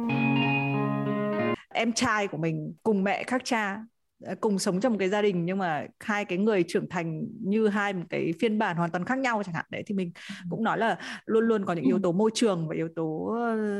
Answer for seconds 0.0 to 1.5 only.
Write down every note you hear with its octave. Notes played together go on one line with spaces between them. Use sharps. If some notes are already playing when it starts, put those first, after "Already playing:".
Already playing: A#3
C#3 G#5
A#5
C#3 G#5
G#3
G#3
D#4
A#2 F4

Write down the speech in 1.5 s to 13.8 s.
em trai của mình cùng mẹ khác cha cùng sống trong một cái gia đình nhưng mà hai cái người trưởng thành như hai một cái phiên bản hoàn toàn khác nhau chẳng hạn. Đấy thì mình ừ. cũng nói là luôn luôn có những yếu tố môi trường và yếu tố